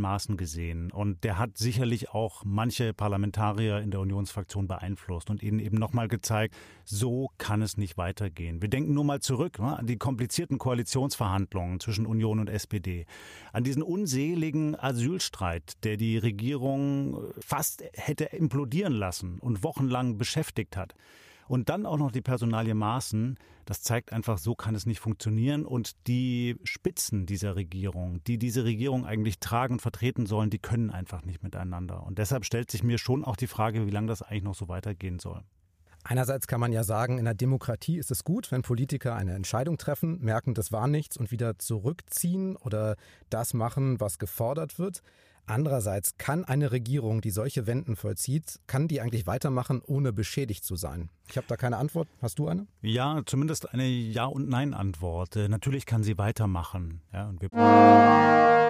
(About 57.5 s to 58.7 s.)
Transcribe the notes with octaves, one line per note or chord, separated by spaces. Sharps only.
G#2 A#3
D#3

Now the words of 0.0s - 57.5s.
Maaßen gesehen und der hat sicherlich auch manche Parlamentarier in der Unionsfraktion beeinflusst und ihnen eben nochmal gezeigt, so kann es nicht weitergehen. Wir denken nur mal zurück ne, an die komplizierten Koalitionsverhandlungen zwischen Union und SPD, an diesen unseligen Asylstreit, der die Regierung fast hätte implodiert explodieren lassen und wochenlang beschäftigt hat. Und dann auch noch die Personalie Maßen, das zeigt einfach, so kann es nicht funktionieren. Und die Spitzen dieser Regierung, die diese Regierung eigentlich tragen und vertreten sollen, die können einfach nicht miteinander. Und deshalb stellt sich mir schon auch die Frage, wie lange das eigentlich noch so weitergehen soll. Einerseits kann man ja sagen, in der Demokratie ist es gut, wenn Politiker eine Entscheidung treffen, merken, das war nichts und wieder zurückziehen oder das machen, was gefordert wird. Andererseits kann eine Regierung, die solche Wenden vollzieht, kann die eigentlich weitermachen, ohne beschädigt zu sein? Ich habe da keine Antwort. Hast du eine? Ja, zumindest eine Ja- und Nein-Antwort. Äh, natürlich kann sie weitermachen. Ja, und wir